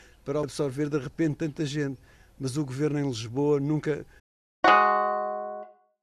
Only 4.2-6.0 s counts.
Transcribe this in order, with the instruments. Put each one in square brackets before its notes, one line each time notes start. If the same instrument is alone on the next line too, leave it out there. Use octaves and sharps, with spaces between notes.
[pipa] G#3 F#4